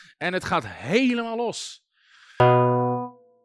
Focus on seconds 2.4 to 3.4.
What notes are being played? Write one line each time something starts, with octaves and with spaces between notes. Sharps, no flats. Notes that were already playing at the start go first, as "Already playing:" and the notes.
Already playing: B2 B3 F5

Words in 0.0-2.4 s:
En het gaat helemaal los.